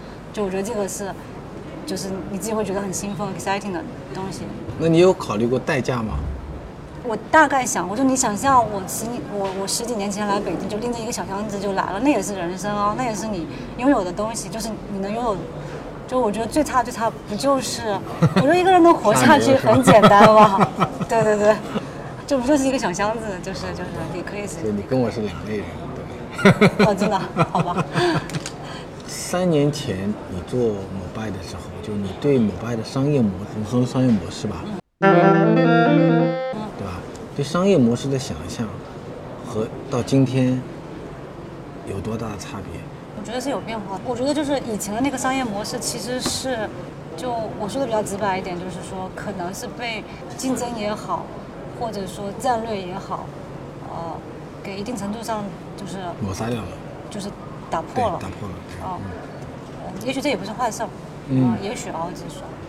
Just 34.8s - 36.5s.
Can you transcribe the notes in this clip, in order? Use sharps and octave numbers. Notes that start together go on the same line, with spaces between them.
E3 G3
F3
G3
G3
A3
C4
A#3
E3 D4
C4
A#3
C4